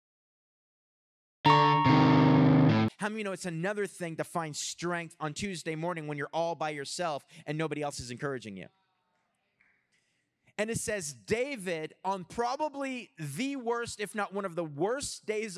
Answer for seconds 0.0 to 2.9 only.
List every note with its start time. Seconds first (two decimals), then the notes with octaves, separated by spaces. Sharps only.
1.46 D3 A#5 C#6
1.86 C3 D#3
2.69 A2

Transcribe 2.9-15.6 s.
How many know it's another thing to find strength on Tuesday morning when you're all by yourself and nobody else is encouraging you? And it says, David, on probably the worst, if not one of the worst days